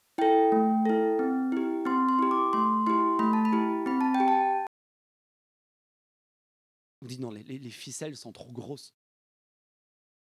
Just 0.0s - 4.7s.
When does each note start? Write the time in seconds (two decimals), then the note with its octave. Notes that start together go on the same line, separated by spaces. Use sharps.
0.18 E4 A4 G5
0.52 A3
0.85 E4 A4
1.19 C4
1.52 E4 G4
1.85 C4 C6
2.09 C6
2.19 E4 G4
2.31 D6
2.53 A3 C6
2.87 E4 G4 C6
3.19 A3 B5
3.33 A5
3.45 B5
3.53 E4 G4
3.86 C4 B5
4.01 A5
4.15 G5
4.20 G4
4.28 A5